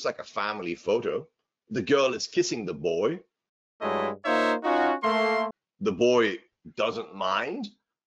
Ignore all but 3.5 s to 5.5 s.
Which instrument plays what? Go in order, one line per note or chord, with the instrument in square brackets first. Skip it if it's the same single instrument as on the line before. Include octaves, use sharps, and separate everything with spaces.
[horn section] G2 F#3 G#3 A3 E4 D#5
A#3 D#4 F4 C5 C#5 E5
C#4 D#4 F4 F#4
A3 A#3 C6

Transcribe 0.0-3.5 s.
like a family photo. The girl is kissing the boy.